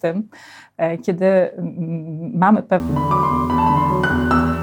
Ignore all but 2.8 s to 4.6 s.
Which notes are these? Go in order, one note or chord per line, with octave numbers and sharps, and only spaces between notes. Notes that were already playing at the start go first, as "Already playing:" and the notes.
Already playing: E2
D3
B5
F#3 D6
C6
E2
E2 B5
A5
D3 B5
C6
F#3
F#6
E2
E2 E6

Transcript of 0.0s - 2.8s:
tym, e, kiedy mamy